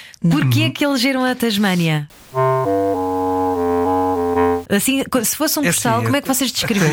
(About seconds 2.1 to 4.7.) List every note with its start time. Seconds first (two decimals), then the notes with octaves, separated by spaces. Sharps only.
2.35 C3
2.65 G2
2.95 F#2
3.55 F2
3.85 F#2
4.15 F2
4.35 F2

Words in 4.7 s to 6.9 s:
Assim, se fosse um É postal, assim, como é que vocês A descreviam?